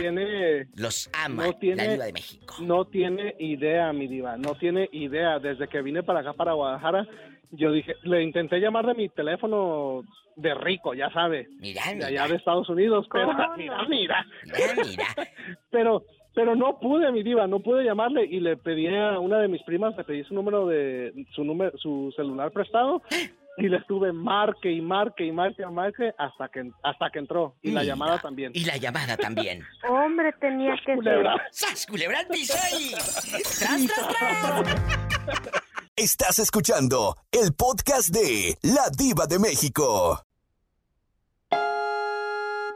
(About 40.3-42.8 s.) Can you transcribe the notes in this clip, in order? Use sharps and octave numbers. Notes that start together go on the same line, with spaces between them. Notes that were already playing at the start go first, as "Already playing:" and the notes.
G#4 F5 G#5 F6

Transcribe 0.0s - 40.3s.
tiene- Los ama no tiene, la Diva de México. No tiene idea, mi diva, no tiene idea. Desde que vine para acá, para Guadalajara, yo dije, le intenté llamar de mi teléfono de rico, ya sabe. Mira, de mira. allá de Estados Unidos, pero ¿Cómo mira, no? mira. Mira, mira. pero, pero no pude, mi diva, no pude llamarle y le pedí a una de mis primas, le pedí su número de, su número, su celular prestado y le estuve marque y marque y marque y marque hasta que, hasta que entró y la Mira. llamada también. Y la llamada también. Hombre, tenía que ser. Culebra. ¡Sas, culebra! ¡Tras, tras, tras! Estás escuchando el podcast de La Diva de México.